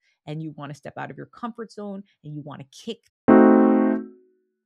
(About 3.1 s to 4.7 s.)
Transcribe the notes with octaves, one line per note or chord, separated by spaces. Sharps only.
A3 C4 D#4 F#4